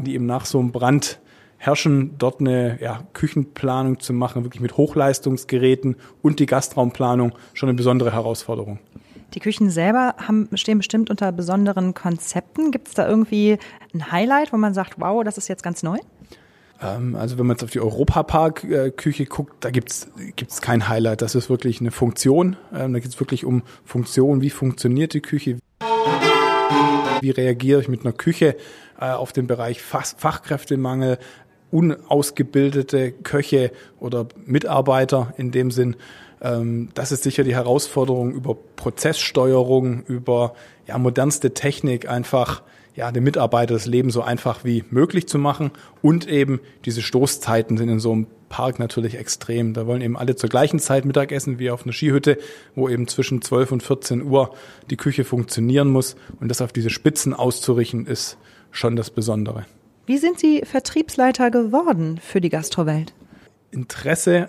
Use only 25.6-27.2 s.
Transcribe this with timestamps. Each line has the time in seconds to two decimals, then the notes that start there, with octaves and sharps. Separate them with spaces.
25.81 A3
26.06 C3 E3
26.21 E4 G4 A4
26.70 C#3 G#3
27.05 B2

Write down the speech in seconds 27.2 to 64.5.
Wie reagiere ich mit einer Küche äh, auf den Bereich Fachkräftemangel? unausgebildete Köche oder Mitarbeiter in dem Sinn. Ähm, das ist sicher die Herausforderung über Prozesssteuerung, über ja, modernste Technik einfach ja, dem Mitarbeiter das Leben so einfach wie möglich zu machen. Und eben diese Stoßzeiten sind in so einem Park natürlich extrem. Da wollen eben alle zur gleichen Zeit Mittagessen wie auf einer Skihütte, wo eben zwischen 12 und 14 Uhr die Küche funktionieren muss. Und das auf diese Spitzen auszurichten, ist schon das Besondere. Wie sind Sie Vertriebsleiter geworden für die Gastrowelt? Interesse